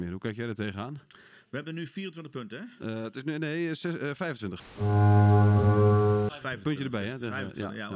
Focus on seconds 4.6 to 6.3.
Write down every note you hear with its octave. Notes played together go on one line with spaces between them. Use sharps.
G#2
G#2